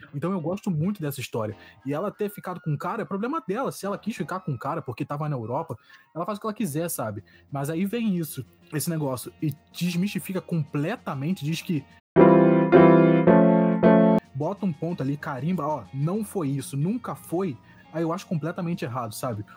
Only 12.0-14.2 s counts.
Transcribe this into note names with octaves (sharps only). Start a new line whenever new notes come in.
E3 G3 C4 F4
E3 G3 C4 F4
F3 A3 C#4
F3 A3 C#4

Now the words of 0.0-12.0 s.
Então eu gosto muito dessa história. E ela ter ficado com o cara é problema dela. Se ela quis ficar com o cara porque tava na Europa, ela faz o que ela quiser, sabe? Mas aí vem isso, esse negócio, e desmistifica completamente, diz que